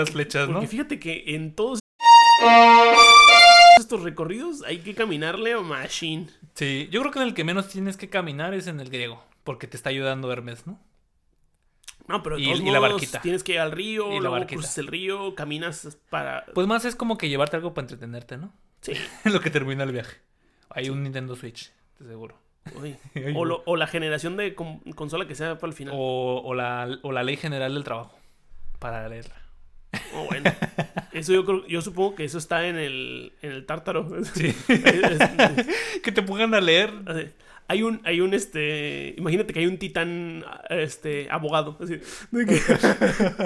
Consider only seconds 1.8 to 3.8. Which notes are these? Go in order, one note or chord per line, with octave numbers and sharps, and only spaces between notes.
A#5
A#3
D6
F5